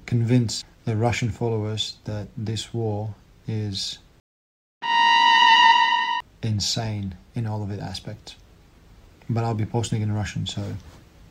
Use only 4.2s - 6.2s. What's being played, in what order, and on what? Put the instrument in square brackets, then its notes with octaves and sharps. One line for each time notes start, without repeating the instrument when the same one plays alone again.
[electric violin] A#5 B5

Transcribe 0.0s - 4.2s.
convince the Russian followers that this war is